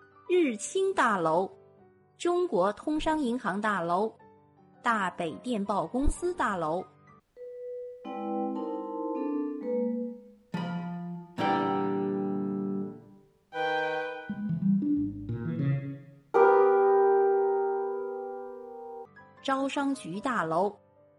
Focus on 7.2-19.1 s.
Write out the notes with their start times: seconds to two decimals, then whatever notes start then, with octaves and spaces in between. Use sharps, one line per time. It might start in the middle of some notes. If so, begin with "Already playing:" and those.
7.37 B4
8.05 G#3 C4 E4 B4 D5 G5
8.55 D#4 E4 A#4 C5 A5 C6
9.15 C4 D4 A4
9.61 G#3 A#3 B4
10.54 F3 B5
11.38 A#2 D3 E3 G3 G4 G5
13.54 D#3 B4 G5
14.29 G#3
14.49 E3
14.62 G3
14.82 D4
14.97 G#1
15.29 A#2
15.45 E3
15.59 C#3
16.34 B3 G4 A#4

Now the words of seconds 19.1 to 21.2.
招商局大楼、